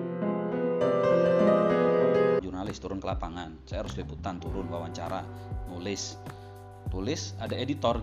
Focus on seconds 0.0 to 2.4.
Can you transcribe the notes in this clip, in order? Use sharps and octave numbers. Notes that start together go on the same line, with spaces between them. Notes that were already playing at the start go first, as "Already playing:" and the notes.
Already playing: C3 F3 B3
G#3
B3
C3 D5
C5
F3
D5
G#3 D5
D#5
B3 G#4
C3
G#4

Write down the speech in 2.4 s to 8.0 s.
jurnalis turun ke lapangan, saya harus liputan, turun wawancara, nulis, tulis, ada editor